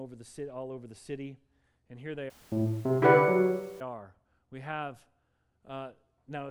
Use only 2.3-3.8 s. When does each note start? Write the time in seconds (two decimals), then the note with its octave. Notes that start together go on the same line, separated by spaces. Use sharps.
2.52 A2
2.85 C3
3.02 D3 E4 G4 B4 D5 F#5
3.28 F#3